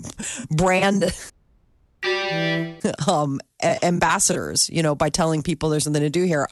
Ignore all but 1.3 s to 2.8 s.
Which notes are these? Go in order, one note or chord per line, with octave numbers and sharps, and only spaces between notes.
F#4 G4 D5
E3